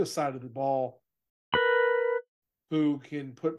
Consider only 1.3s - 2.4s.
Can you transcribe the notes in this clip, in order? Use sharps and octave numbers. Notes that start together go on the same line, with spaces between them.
A#4 B4 B5